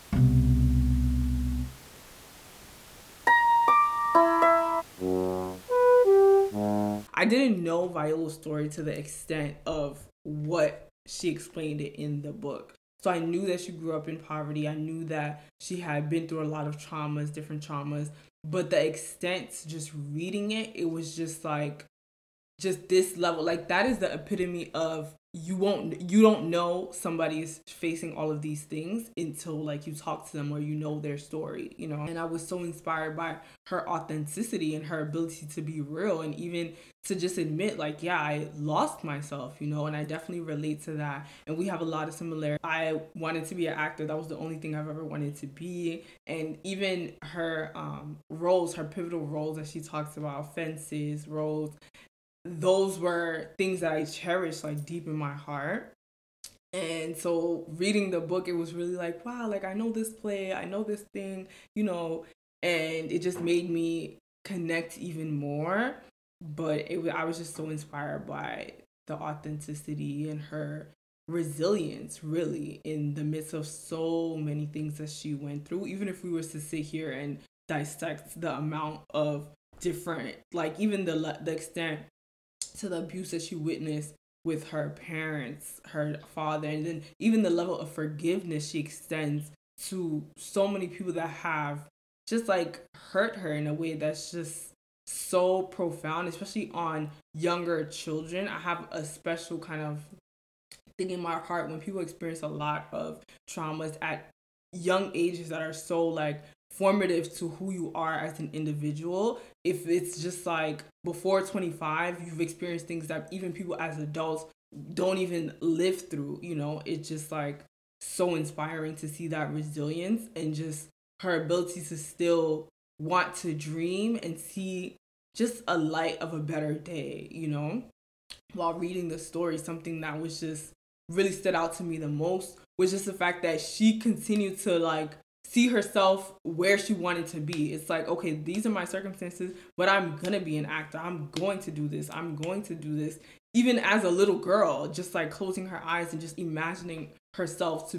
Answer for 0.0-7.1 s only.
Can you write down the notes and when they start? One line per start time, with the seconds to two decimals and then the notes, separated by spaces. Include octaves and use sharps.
0.13 C2 B2
3.27 A#5
3.68 D6
4.15 E4
4.42 E5
5.00 F#2
5.71 B4
6.05 G4
6.53 G#2